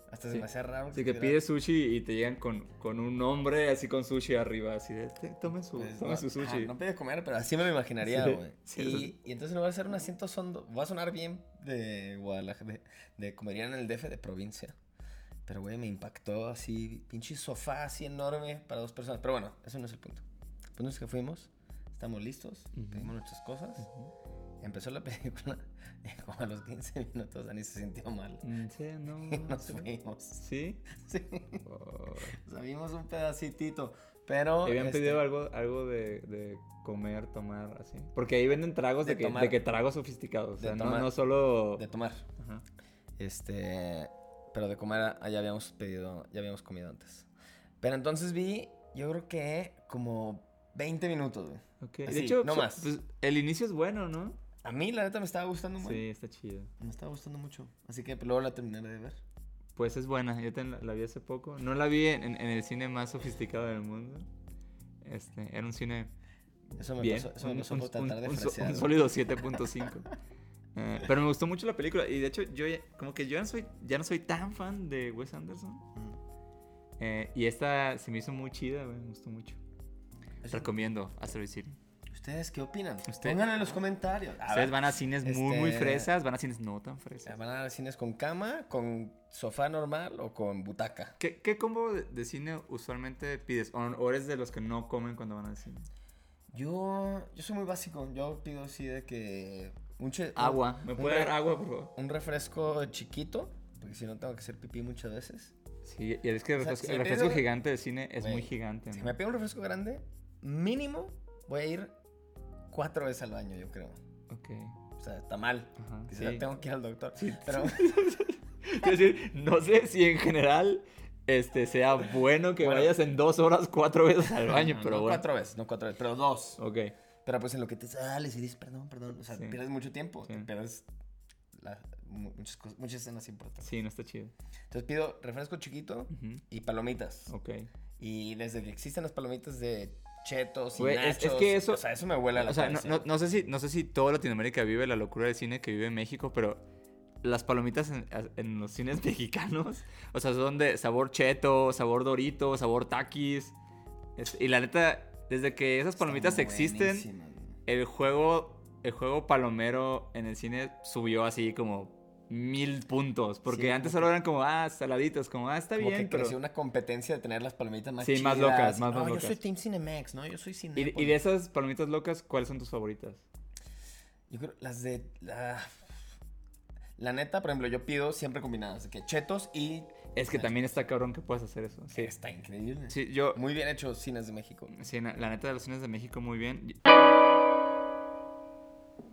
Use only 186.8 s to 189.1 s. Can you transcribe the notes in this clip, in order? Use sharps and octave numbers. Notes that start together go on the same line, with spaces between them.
C#4 D#4 B4 D5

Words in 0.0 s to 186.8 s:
Hasta se Sí. me hacía raro. Así que estuviera- pides sushi y te llegan con, con un hombre así con sushi arriba, así de, "Te- tomen su, Pues, no, su sushi. ajá, no pides comer, pero así me lo imaginaría, Sí, güey. sí, y, entonces no voy a hacer un asiento sondo. Voy a sonar bien de Guadalajara, de, de comería en el DF de provincia. Pero, güey, me impactó así, pinche sofá así enorme para dos personas. Pero bueno, eso no es el punto. El punto es que fuimos, estamos listos, Ujú. pedimos nuestras cosas. Empezó la película y como a los 15 minutos Dani se sintió mal. Mm, Sí, no. Y nos fuimos. ¿Sí? Sí. Oh. Vimos un pedacitito. Pero. ¿Y habían este, pedido algo, algo de, de comer, tomar, así? Porque ahí venden tragos de, De que, tomar. de que tragos sofisticados. O sea, no, tomar. no solo... De tomar. Ajá. Este, pero de comer allá habíamos pedido, ya habíamos comido antes. Pero entonces vi, yo creo que como 20 minutos, güey. Ok, Así, de hecho, no más. pues, el inicio es bueno, ¿no? A mí la neta me estaba gustando mucho. Sí, está chido. Me estaba gustando mucho. Así que luego la terminaré de ver. Pues es buena, yo la, vi hace poco. No la vi en, en- en el cine más sofisticado del mundo. Este, era un cine Eso me bien. pasó, eso me un, pasó un- por tratar un- un frasear, sólido 7.5. Eh, pero me gustó mucho la película. Y de hecho, yo ya- como que yo ya no soy, ya no soy tan fan de Wes Anderson. Mm. Eh, y esta se me hizo muy chida, güey, me gustó mucho. Eso- Recomiendo Asteroid City. ¿Ustedes qué opinan? Usted- Pónganlo en los comentarios. A Ustedes ver, van a cines muy, muy este- fresas, van a cines no tan fresas. ¿Van a cines con cama, con sofá normal o con butaca? ¿Qué, qué combo de, cine usualmente pides? ¿O, o eres de los que no comen cuando van al cine? Yo, yo soy muy básico. Yo pido así de que... Un che- Agua. ¿Me puede dar agua, por favor? Un refresco chiquito, porque si no tengo que hacer pipí muchas veces. Sí, y es que el O sea, refresco, si el refresco gigante de cine es muy gigante. Si me pido un refresco grande, mínimo voy a ir cuatro veces al baño, yo creo. Ok. O sea, está mal. Ajá, sí. tengo que ir al doctor. Pero Es decir, no sé si en general este, sea bueno que Bueno. vayas en dos horas cuatro veces al baño, no, pero no bueno. cuatro veces, no cuatro veces, pero dos. Ok. Pero pues en lo que te sales y dices, perdón, perdón. O sea, Sí. pierdes mucho tiempo. Sí. te Pierdes la- muchas, cosas, muchas escenas importantes. Sí, no está chido. Entonces pido refresco chiquito Ujú. y palomitas. Ok. Y desde que existen las palomitas de chetos y Güey, es- que eso- O sea, eso me huele a la O sea, no, cabeza. no- no sé si, no sé si toda Latinoamérica vive la locura del cine que vive en México, pero las palomitas en, en los cines mexicanos, o sea, son de sabor cheto, sabor dorito, sabor taquis. Es- y la neta, desde que esas palomitas Están existen, buenísimas, güey. el juego, el juego palomero en el cine subió así como mil puntos. Porque Sí, antes solo eran como, ah, saladitos, como, ah, está Como bien, que pero... creció una competencia de tener las palomitas más Sí, chidas. más locas, más- no, más yo locas. soy Team Cinemax, ¿no? Yo soy Y, Cinépolis. y de esas palomitas locas, ¿cuáles son tus favoritas? Yo creo, las de... La... La neta, por ejemplo, yo pido siempre combinadas. De que chetos y... Es que también está cabrón que puedas hacer eso. Sí, Está increíble. sí yo... Muy bien hecho Cines de México. Sí, la neta de los cines de México muy bien.